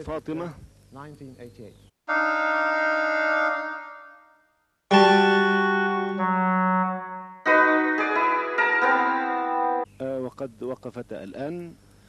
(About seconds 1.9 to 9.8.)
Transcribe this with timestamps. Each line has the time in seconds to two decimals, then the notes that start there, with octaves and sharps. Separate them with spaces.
2.08 D4 D#4 F5
4.91 G3 F#4 A5
6.18 F#3
7.46 D#4 F#4 B4 D#5
7.98 G#4 D5
8.15 E4
8.58 A#4 A5
8.82 B3 C4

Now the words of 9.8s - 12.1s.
آه، وقد وقفتا الآن